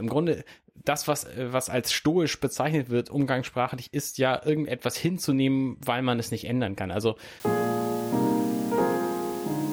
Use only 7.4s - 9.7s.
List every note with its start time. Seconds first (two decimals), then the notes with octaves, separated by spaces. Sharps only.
7.45 A#2 F3 G#3 G#4
8.11 C3 G3 A#3 D#4
8.71 A#4
8.78 F3 G#3 C4 F4 G#4 C5
9.45 D3 G#3 D#4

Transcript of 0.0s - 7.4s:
Im Grunde, das, was, was als stoisch bezeichnet wird, umgangssprachlich, ist ja irgendetwas hinzunehmen, weil man es nicht ändern kann. Also